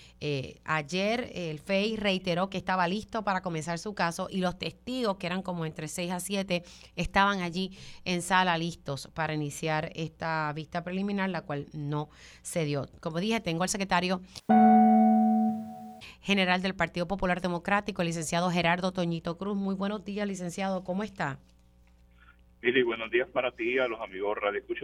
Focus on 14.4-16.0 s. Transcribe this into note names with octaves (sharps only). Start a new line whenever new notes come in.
A3 E5 F#5